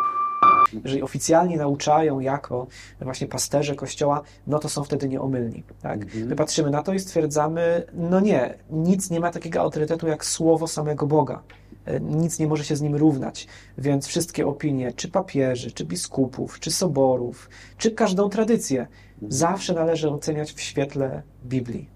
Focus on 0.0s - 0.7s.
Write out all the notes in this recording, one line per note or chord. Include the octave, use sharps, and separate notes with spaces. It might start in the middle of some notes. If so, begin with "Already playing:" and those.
Already playing: D6
D6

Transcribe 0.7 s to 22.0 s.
jeżeli oficjalnie nauczają jako właśnie pasterze kościoła, no to są wtedy nieomylni, tak. My patrzymy na to i stwierdzamy, no nie, nic nie ma takiego autorytetu jak słowo samego Boga. E, Nic nie może się z nim równać, więc wszystkie opinie, czy papieży, czy biskupów, czy soborów, czy każdą tradycję, zawsze należy oceniać w świetle Biblii.